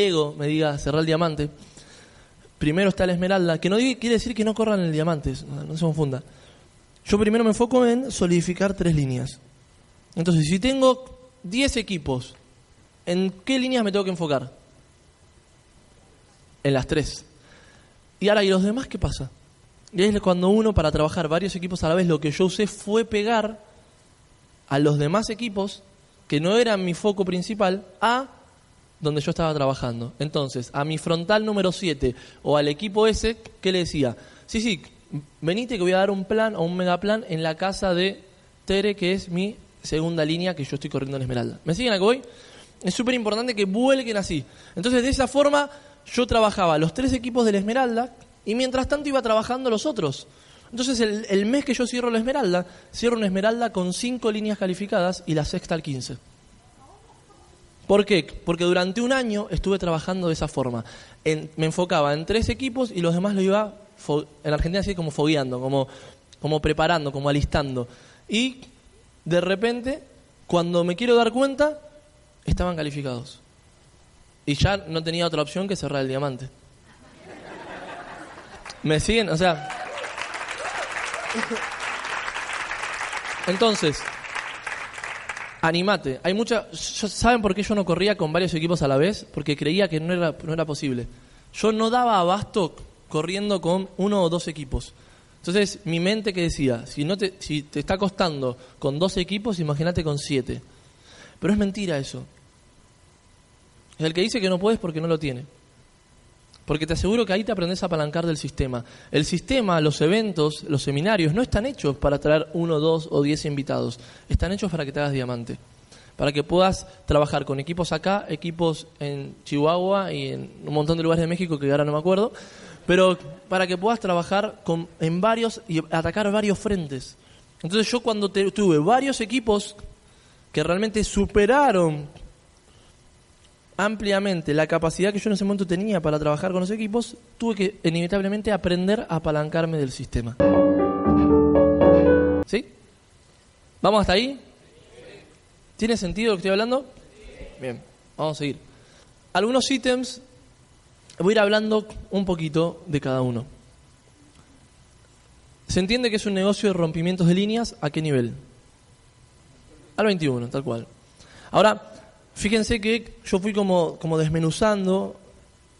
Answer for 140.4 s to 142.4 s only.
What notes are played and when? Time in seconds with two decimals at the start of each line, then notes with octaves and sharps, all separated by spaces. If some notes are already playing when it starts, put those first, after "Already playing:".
Already playing: G1 F#2 D3 C#5
140.54 C#5
140.79 G4
141.05 E1 D2 D3 G4
141.30 A4
141.55 C#5
141.81 E2 D3 F#3 A3 C#5
142.06 B4